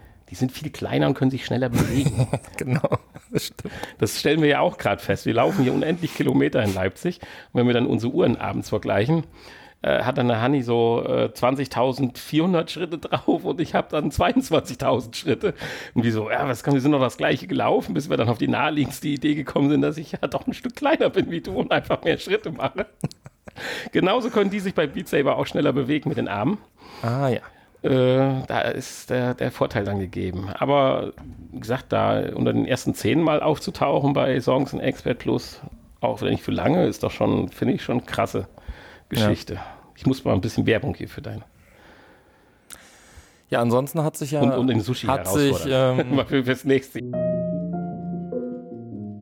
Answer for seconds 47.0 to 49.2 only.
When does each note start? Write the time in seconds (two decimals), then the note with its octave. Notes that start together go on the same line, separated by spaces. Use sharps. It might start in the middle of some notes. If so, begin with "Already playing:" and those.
Already playing: B2
47.13 F2 D#5
47.33 F2
47.53 D3
47.73 F3 F5
47.92 F2
48.13 F3
48.32 B3
48.51 F3
48.71 A#2
48.92 G#2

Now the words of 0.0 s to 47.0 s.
die sind viel kleiner und können sich schneller bewegen. genau, das stimmt. Das stellen wir ja auch gerade fest. Wir laufen hier unendlich Kilometer in Leipzig. Und wenn wir dann unsere Uhren abends vergleichen, äh, hat dann der Hanni so äh, 20.400 Schritte drauf und ich habe dann 22.000 Schritte. Und wie so, ja, was kann, wir sind doch das gleiche gelaufen, bis wir dann auf die naheliegendste Idee gekommen sind, dass ich ja doch ein Stück kleiner bin wie du und einfach mehr Schritte mache. Genauso können die sich bei Beat Saber auch schneller bewegen mit den Armen. Ah ja. Äh, da ist der, der Vorteil dann gegeben. Aber wie gesagt, da unter den ersten zehn Mal aufzutauchen bei Songs in Expert Plus, auch wenn nicht für lange, ist doch schon, finde ich, schon krasse Geschichte. Ja. Ich muss mal ein bisschen Werbung hier für dein. Ja, ansonsten hat sich ja und, und den Sushi hat sich ähm, für fürs nächste